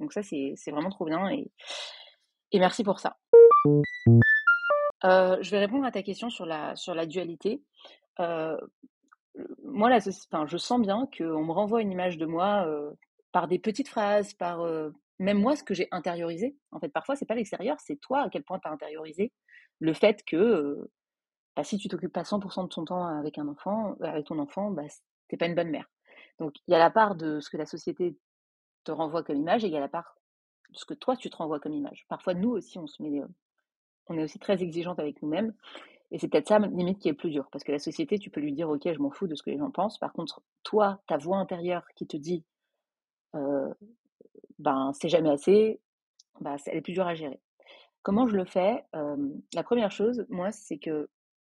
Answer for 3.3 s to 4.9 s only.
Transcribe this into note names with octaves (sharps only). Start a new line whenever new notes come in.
A#4
D6
D3
B6
A#2
A6
F6
D5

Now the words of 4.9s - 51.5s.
Euh, je vais répondre à ta question sur la, sur la dualité. Euh, moi, là, enfin, je sens bien qu'on me renvoie une image de moi euh, par des petites phrases, par même moi, ce que j'ai intériorisé. En fait, parfois, c'est pas l'extérieur, c'est toi à quel point tu as intériorisé le fait que bah, si tu t'occupes pas 100% de ton temps avec un enfant, avec ton enfant, bah, t'es pas une bonne mère. Donc, il y a la part de ce que la société te renvoie comme image et il y a la part de ce que toi tu te renvoies comme image. Parfois nous aussi on se met, euh, on est aussi très exigeante avec nous-mêmes et c'est peut-être ça limite qui est plus dur parce que la société tu peux lui dire ok je m'en fous de ce que les gens pensent. Par contre toi ta voix intérieure qui te dit euh, ben c'est jamais assez, ben, elle est plus dure à gérer. Comment je le fais La première chose moi c'est que